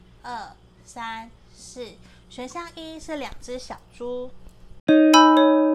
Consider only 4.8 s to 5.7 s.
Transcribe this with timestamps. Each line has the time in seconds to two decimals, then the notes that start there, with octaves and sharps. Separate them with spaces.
4.88 D#4 C#5
5.14 G#5 B5 E6 G6
5.37 C#5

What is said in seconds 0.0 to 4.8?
二、三、四。选项一是两只小猪，